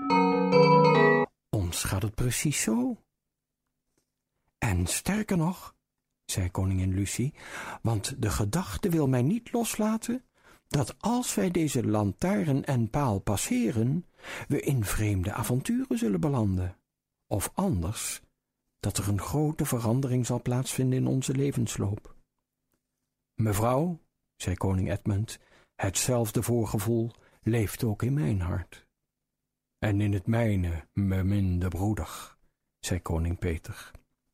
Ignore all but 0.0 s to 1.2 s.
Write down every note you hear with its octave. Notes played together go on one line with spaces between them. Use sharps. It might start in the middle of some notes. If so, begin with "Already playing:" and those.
Already playing: C#4
F#3 A#4 A#5
F#3
D#3 B4 B5
B4 B5
G#3
A#4 A#5
B3 G#4 G#5